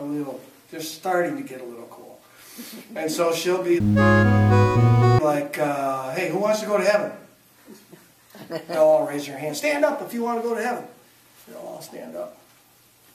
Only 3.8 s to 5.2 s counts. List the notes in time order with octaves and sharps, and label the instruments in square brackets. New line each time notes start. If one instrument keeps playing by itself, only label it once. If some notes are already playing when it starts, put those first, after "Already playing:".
Already playing: [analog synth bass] G#2
[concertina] F4 G#4 C#5
B3
F#4 B4
[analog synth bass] A#2 [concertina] B3
[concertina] F#4